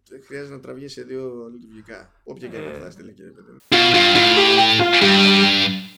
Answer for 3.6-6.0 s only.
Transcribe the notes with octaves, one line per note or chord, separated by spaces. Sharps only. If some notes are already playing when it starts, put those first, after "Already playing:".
B2 F4
G2 F4
A2 F4
G4
F4
G2 G3